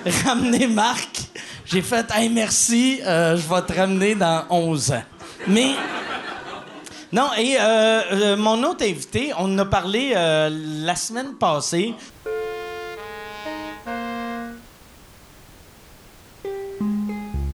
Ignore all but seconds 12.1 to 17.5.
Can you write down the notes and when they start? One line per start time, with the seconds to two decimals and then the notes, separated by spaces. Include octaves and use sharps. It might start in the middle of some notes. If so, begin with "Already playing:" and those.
12.26 F4 A4
12.97 G#3
13.45 D#4
13.87 A#3 C5 F#6
16.45 G4
16.80 G#3
17.09 G#4
17.34 C#2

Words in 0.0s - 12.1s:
ramener Marc. J'ai fait «Hey, merci, je vais te ramener dans 11 ans.» Mais... Non, et mon autre invité, on en a parlé la semaine passée,